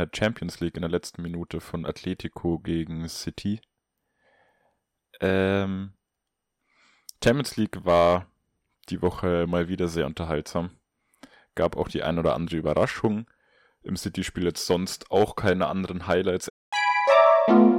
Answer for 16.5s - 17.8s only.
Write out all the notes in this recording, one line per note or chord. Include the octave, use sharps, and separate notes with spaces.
G#5 B5 B6 D7
C#5 D5 E5 A#5 D6
A3 B3 F4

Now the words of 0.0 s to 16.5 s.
der Champions League in der letzten Minute von Atletico gegen City. Ähm, Champions League war die Woche mal wieder sehr unterhaltsam. Gab auch die ein oder andere Überraschung. Im City-Spiel jetzt sonst auch keine anderen Highlights,